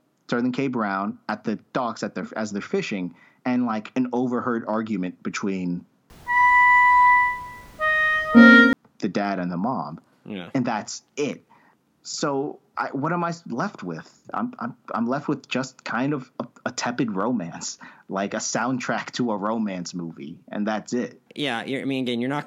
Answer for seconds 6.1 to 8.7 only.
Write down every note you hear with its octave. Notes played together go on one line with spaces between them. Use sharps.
B5
D#5
A#3 C4 C#4 A#4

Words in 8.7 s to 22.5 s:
the dad and the mom. Yeah. And that's it. So I, what am I left with? I'm, I'm I'm left with just kind of a, a tepid romance, like a soundtrack to a romance movie, and that's it. Yeah, you're, I mean, again, you're not